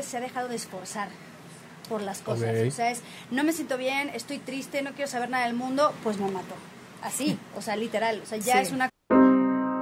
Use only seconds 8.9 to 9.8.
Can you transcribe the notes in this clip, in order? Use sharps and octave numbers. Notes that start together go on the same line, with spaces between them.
G3 C4 D#4